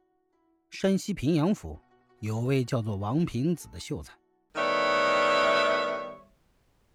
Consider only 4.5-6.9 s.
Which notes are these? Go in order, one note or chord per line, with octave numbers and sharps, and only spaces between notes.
A2 D#3 G3 B3 C#5 E5